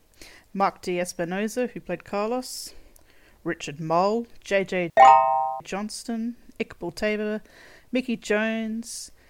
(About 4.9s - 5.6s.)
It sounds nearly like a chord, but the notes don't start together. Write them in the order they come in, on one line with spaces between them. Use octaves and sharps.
E5 G5 C6 D#6 A#5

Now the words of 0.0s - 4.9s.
Mark D. Espinoza, who played Carlos, Richard Moll, J.J.